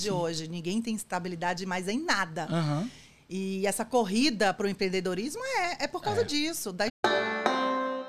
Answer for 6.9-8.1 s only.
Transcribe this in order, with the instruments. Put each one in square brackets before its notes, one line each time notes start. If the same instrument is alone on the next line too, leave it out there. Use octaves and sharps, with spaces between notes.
[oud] G3 [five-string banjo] A3 D4
[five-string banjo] C4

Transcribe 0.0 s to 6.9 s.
de hoje. Ninguém tem estabilidade mais em nada. Uhum. E essa corrida para o empreendedorismo é, é por causa é, disso, da é.